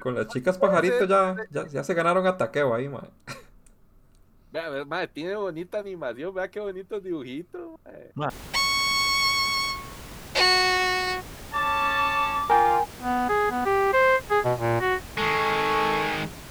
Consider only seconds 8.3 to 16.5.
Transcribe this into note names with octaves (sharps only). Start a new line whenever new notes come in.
C#6
F#4
C#4 A5 D6
F4 A#4 G5 G#5
B3
G#4
B3
G4
C5
G#4
B2
A#2
F#4
D#3 G#3 A4 G#5 C#6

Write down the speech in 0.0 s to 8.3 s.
Con las chicas pajarito ya, ya, ya se ganaron a Takeo ahí, man. Vea, mae, tiene bonita animación, vea qué bonitos dibujitos, mae. Ma,